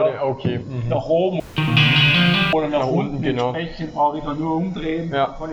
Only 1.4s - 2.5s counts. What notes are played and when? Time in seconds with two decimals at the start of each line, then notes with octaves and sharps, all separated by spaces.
1.58 D#3
1.68 A#2
1.77 D3
1.87 C3
1.96 D3
2.14 F3
2.34 G3